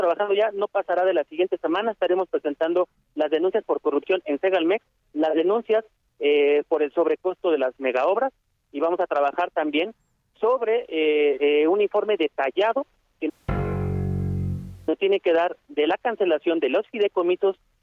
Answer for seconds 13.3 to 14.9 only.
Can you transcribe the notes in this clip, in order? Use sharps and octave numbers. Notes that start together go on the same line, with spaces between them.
F#1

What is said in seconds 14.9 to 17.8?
nos tiene que dar de la cancelación de los fideicomisos